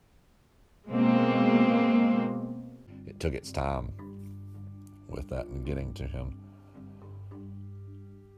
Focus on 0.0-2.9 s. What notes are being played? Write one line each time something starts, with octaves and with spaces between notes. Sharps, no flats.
B2 G#3 A#3 C4